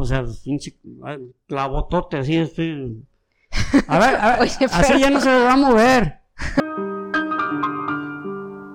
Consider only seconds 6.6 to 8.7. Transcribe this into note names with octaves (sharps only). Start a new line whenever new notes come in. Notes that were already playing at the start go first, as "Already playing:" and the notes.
Already playing: D#4 D#6 G6
G3
D#4 D#6 G6
D#6
D6 F6
D3
C6 D#6
D3 D6 F6
G3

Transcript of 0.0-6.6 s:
O sea, ah, clavotote así, este. A ver, a ver, Oye, así pero- ya no se les va a mover.